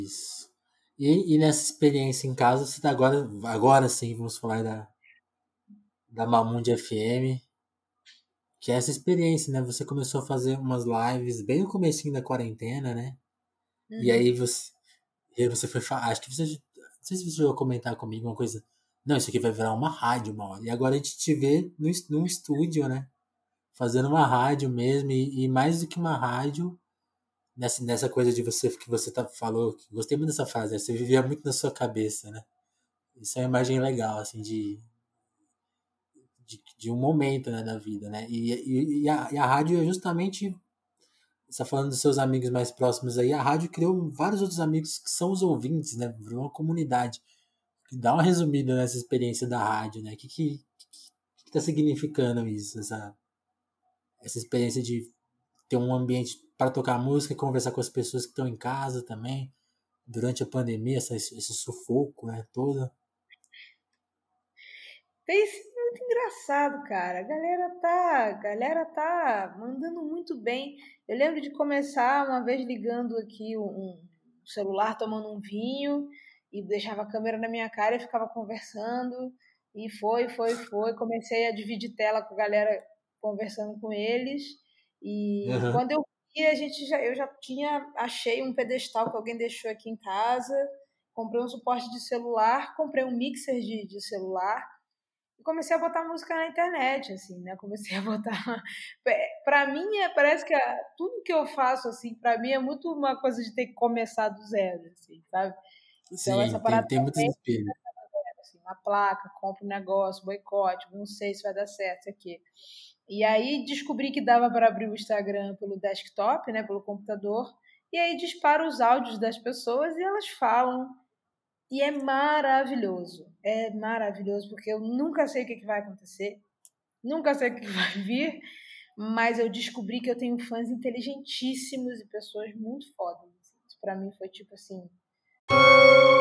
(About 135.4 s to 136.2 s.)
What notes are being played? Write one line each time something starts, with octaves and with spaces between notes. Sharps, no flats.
C#3 C4 C5 C#6